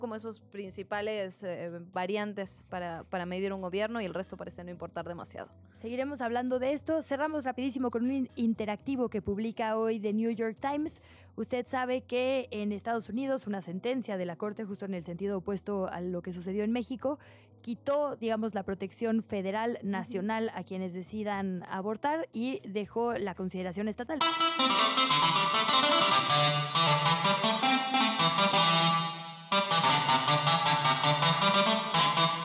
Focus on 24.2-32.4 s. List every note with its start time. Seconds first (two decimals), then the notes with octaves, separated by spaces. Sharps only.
24.21 E4
24.40 E4
24.59 C4
24.70 G3
24.79 A3
24.97 C4
25.10 D3
25.23 E3
25.36 G3
25.54 A3
25.69 D4
25.73 C4
25.83 D4
25.92 E4
26.01 G3
26.11 C3
26.30 D3
26.75 E3
26.87 D3
27.06 E3
27.24 G3
27.44 A3
27.63 C4
27.94 C4
28.00 A3
28.19 E3
28.38 G3
28.53 G3
28.57 E3
29.52 G3
29.71 E3
29.83 C3
29.90 D3
30.09 C3
30.28 D3
30.47 E3
30.66 D3
30.85 C3
31.03 D3
31.22 E3
31.42 G3
31.54 G3
31.66 A3
31.94 E3
31.98 D3
32.17 E3